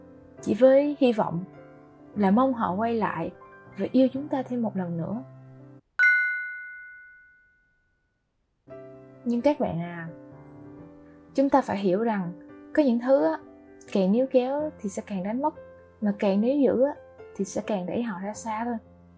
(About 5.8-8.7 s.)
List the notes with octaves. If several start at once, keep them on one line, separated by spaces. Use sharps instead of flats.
F#6 C7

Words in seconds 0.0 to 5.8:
chỉ với hy vọng là mong họ quay lại và yêu chúng ta thêm một lần nữa.